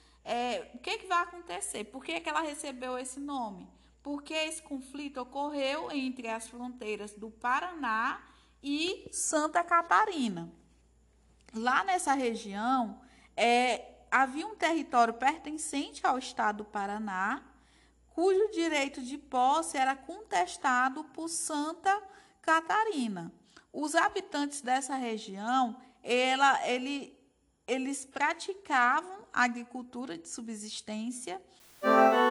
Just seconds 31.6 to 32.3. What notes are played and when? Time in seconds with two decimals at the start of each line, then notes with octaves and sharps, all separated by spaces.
31.83 A3 C4 G4 D5
31.97 E5
32.11 B3 F#4 A4 F#5